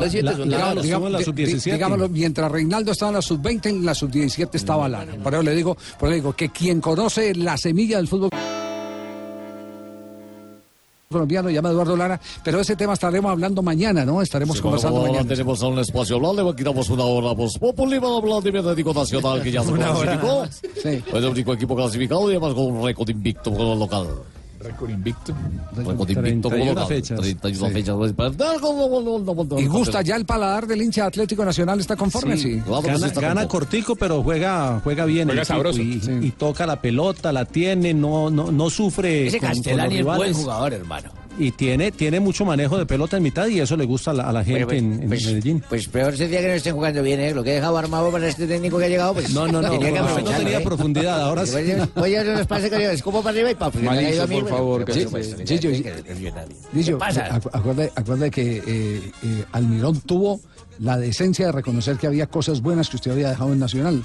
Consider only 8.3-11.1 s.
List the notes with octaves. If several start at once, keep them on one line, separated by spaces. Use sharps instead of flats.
G#2 D4 E4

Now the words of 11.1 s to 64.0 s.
colombiano llama Eduardo Lara, pero ese tema estaremos hablando mañana, ¿no? Estaremos Sí, conversando mañana. tenemos un espacio hablante, aquí damos una hora pues Populi para hablar de Atlético Nacional que ya se clasificó. Sí. Es el único equipo clasificado y además con un récord invicto con el local. Récord invicto. Récord invicto como 31 local. fechas. 31 Sí. fechas. pues, Y gusta ya el paladar del hincha Atlético Nacional, ¿está conforme? Sí. Gana, gana cortico, pero juega, juega bien. Juega sabroso. Y, Sí. y toca la pelota, la tiene, no, no, no sufre. Ese con- con Castellani es buen jugador, hermano. Y tiene, tiene mucho manejo de pelota en mitad y eso le gusta a la, a la gente Bueno, en, en pues- Medellín. Pues peor sería que no estén jugando bien, ¿eh? Lo que he dejado armado para este técnico que ha llegado, pues. No, no, no, tenía que no, tenía ¿eh? profundidad, ahora sí. Oye, no nos pasa que yo escupo para arriba y para Malicio, por favor, que- Gillo, Gillo, pasa? acu- acuerde, acuerde que Almirón tuvo la decencia de reconocer que había cosas buenas que usted había dejado en Nacional.